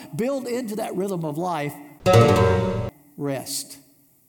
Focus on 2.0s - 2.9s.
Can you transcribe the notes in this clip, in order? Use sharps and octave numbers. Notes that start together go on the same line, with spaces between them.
F#3
A#2
D3
G2
F#2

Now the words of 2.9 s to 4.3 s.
rest